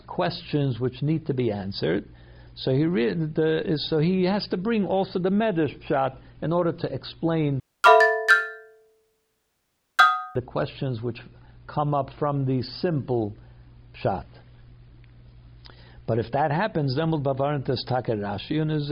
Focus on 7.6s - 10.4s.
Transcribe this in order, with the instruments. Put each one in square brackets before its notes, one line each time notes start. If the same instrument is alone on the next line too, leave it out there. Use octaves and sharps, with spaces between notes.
[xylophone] A4 E5 F5 B5 D6 F6
A6
F6 G6 A6
F#5 D#6 F6 G6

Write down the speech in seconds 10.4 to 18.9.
the questions which come up from the simple Pshat. But if that happens, then we'll bavarantas Taker Rashi and is